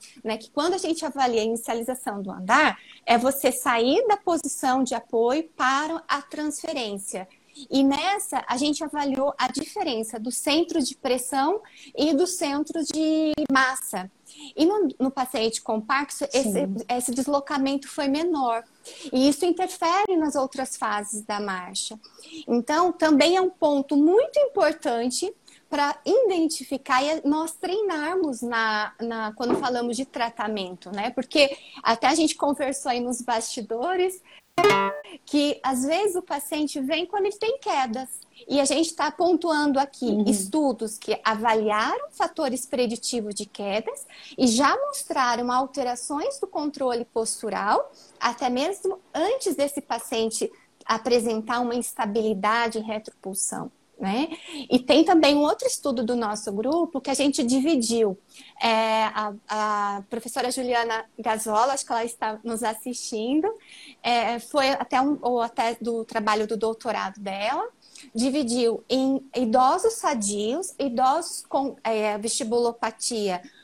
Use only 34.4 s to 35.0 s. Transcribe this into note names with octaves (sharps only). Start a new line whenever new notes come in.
F4
G#4
G3